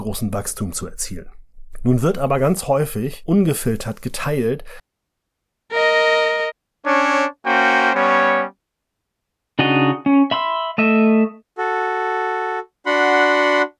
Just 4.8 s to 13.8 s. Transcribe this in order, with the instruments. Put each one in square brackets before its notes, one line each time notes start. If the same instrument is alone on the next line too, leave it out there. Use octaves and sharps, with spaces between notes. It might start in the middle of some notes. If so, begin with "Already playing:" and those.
[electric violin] A#4 D#5
[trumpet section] C#4 D4 C#5
A#3 C#4 F#4 C5 G5
G3 B3 C#4 C#5
[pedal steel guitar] C#3 D4 D#4 F#4 D#5
C#4
E5 B5 C6 E6
A3 D#5 E5
[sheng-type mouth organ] F#4 A4
D4 F#4 F#5 B5 C6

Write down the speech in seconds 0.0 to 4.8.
großen Wachstum zu erzielen. Nun wird aber ganz häufig ungefiltert geteilt,